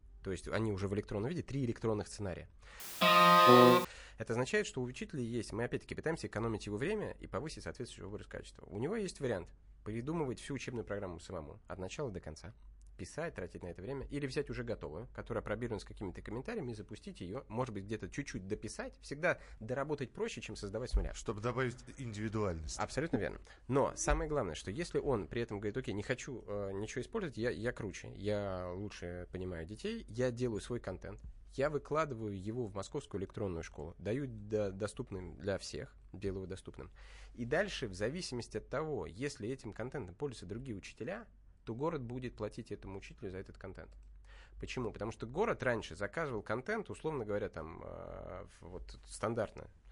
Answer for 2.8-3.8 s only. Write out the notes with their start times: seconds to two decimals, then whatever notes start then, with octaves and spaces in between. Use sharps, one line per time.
3.02 F3 D#5
3.47 B2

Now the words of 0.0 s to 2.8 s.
То есть они уже в электронном виде, три электронных сценария.